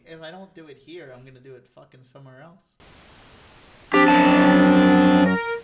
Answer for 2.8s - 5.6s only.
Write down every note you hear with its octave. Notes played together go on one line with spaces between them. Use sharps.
F3 C4 D4 G4
F#2 A5
A#4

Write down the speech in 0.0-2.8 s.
If I don't do it here, I'm gonna do it fucking somewhere else.